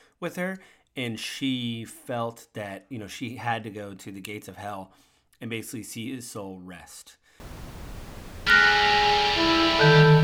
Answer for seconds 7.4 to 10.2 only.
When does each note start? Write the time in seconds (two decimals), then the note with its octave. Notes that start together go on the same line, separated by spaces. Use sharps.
8.47 G3 A3 G#4 F6 F#6 A#6
9.36 E4
9.79 D3 D#3 A4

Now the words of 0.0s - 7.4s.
with her, and she felt that, you know, she had to go to the gates of hell and basically see his soul rest